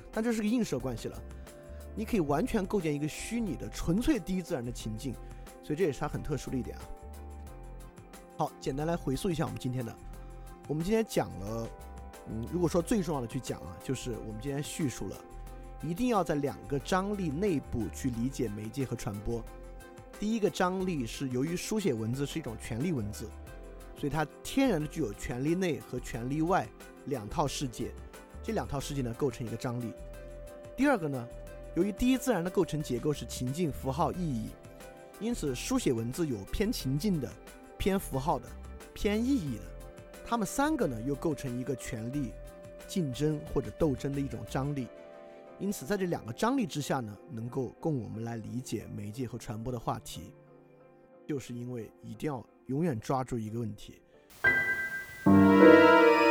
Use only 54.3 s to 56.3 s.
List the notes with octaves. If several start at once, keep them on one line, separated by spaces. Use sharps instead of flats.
G6 B6
G2 E4 A#4
D#4 B4
D5 D#7